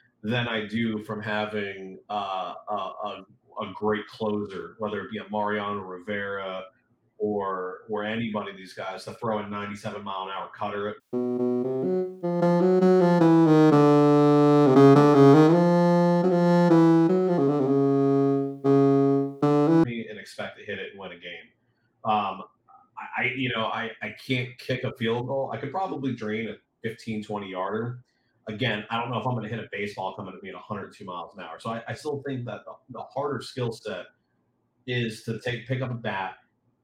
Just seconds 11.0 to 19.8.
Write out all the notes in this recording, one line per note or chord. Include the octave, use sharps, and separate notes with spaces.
B2
B2
C3
F#3
F3
F3
F#3
F#3
F3
E3
D#3
D3
C3
C#3
D3
C#3
D#3
E3
F3
F#3
F3
E3
F#3
F3
C#3
D3
C3
C#3
C#3
D3
E3